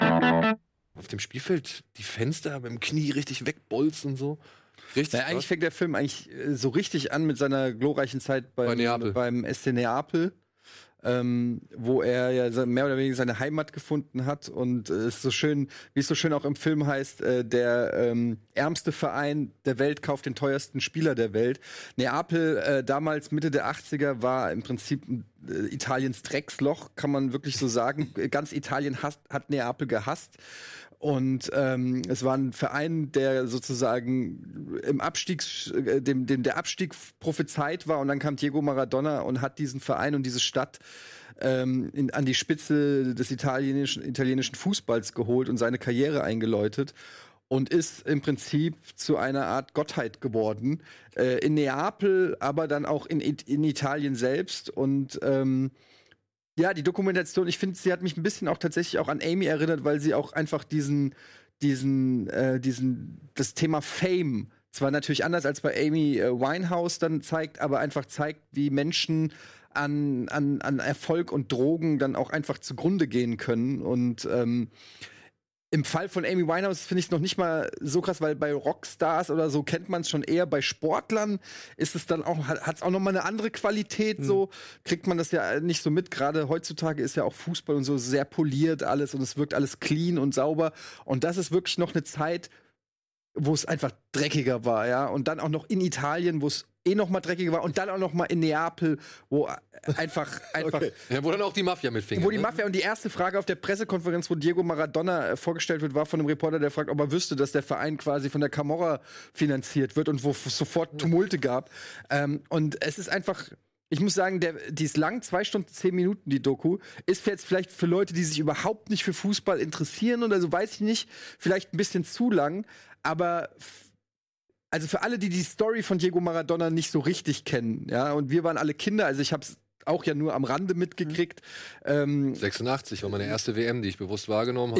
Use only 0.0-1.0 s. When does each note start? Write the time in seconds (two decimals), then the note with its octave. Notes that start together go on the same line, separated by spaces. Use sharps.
0.01 E2 A3
0.22 E2 B3
0.43 A3